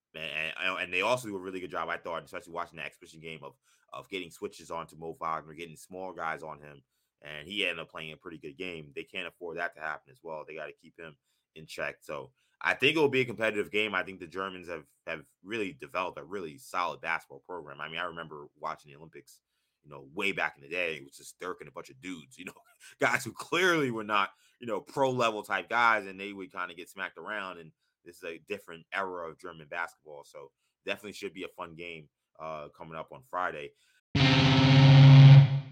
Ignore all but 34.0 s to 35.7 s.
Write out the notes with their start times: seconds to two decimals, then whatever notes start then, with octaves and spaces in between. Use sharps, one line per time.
34.16 C#3 C4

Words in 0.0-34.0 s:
and, and they also do a really good job, I thought, especially watching the exhibition game of of getting switches on to Mo Wagner, getting small guys on him, and he ended up playing a pretty good game. They can't afford that to happen as well. They got to keep him in check. So I think it will be a competitive game. I think the Germans have have really developed a really solid basketball program. I mean, I remember watching the Olympics you know, way back in the day, it was just Dirk and a bunch of dudes, you know, guys who clearly were not, you know, pro level type guys, and they would kind of get smacked around. And this is a different era of German basketball, so definitely should be a fun game uh, coming up on Friday.